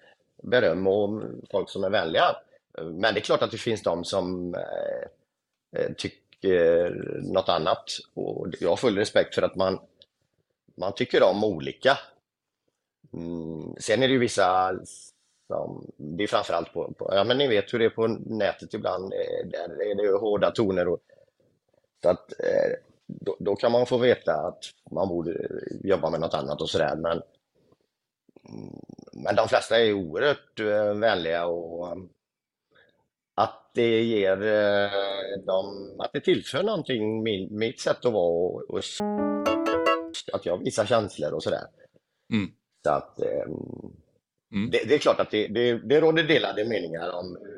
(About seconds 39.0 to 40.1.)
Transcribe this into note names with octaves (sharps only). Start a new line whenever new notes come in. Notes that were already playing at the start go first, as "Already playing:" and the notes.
Already playing: G#3
D4
E4 A4 C#5
A4 C#5
B4
C#5 E5